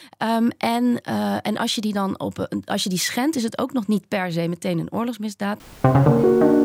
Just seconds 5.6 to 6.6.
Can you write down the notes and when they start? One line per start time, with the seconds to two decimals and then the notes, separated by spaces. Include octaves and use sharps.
5.84 C3
5.95 C#3
6.06 D3 A#3
6.23 F#4
6.41 D#3 D4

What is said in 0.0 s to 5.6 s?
Ehm, en, eh, en als je die dan op, als je die schendt, is het ook nog niet per se meteen een oorlogsmisdaad.